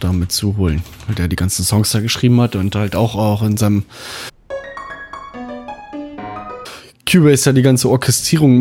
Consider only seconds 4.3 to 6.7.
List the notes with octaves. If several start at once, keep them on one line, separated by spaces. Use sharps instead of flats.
C#5
A#6
C#6
G#6
C#6
B3
D5
G#5
D4
G#2
D#6
B4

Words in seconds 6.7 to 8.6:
Cubase da die ganze Orchestrierung